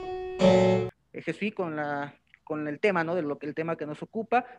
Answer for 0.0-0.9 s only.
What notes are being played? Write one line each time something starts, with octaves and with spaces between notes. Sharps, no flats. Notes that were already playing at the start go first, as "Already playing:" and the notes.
Already playing: F#4
A#2 F#3 A3